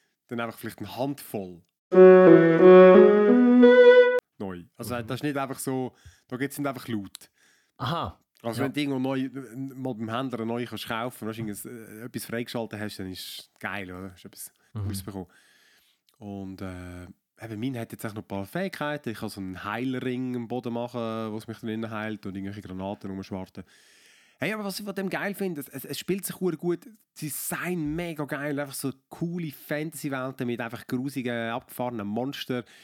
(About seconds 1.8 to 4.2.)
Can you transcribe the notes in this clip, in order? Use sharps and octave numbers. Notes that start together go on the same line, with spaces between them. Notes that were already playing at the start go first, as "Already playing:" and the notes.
F#3
E3
F#3
G#3
B3
B4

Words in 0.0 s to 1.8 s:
dann einfach vielleicht eine Handvoll